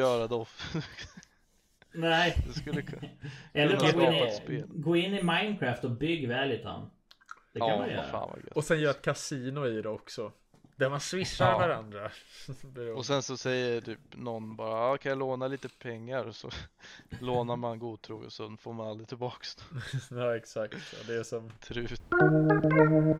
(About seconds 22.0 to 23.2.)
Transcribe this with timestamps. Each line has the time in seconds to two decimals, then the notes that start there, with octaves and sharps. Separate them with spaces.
22.12 F4
22.20 D#3 F#4
22.50 G#4
22.64 D#3
22.71 C5
22.79 A#4